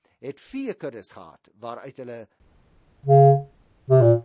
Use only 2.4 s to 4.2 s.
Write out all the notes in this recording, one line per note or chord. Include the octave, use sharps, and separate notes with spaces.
C#3
C3
A#2